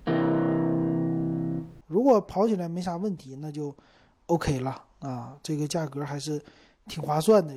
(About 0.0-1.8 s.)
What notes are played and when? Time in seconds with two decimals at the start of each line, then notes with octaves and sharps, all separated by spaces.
0.07 C3 E3 A#3